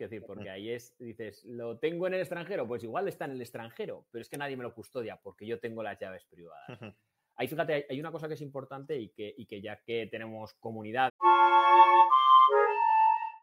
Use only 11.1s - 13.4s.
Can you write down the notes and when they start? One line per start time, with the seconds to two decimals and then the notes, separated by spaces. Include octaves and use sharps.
11.21 F4 C#5 A5 C#6
12.09 C6 D6
12.49 G#4 A#4 C#5
12.65 A5 A#5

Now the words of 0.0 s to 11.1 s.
Es decir, porque ahí es, dices, lo tengo en el extranjero, pues igual está en el extranjero, pero es que nadie me lo custodia porque yo tengo las llaves privadas. Ahí fíjate, hay una cosa que es importante y que, que ya que tenemos comunidad